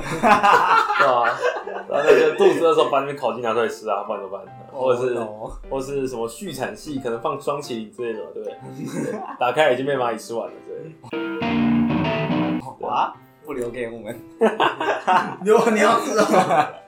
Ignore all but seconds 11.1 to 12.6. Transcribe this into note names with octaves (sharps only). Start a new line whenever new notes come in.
E4 A#4
F2 D3 A#3 D4 F5 A#5
F2 D#3 F#3 B3 D4 D#4
D#3 A4 E5 A#5
F3 B3 D#4 D5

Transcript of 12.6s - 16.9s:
哇，不留给我们，如果你要知道，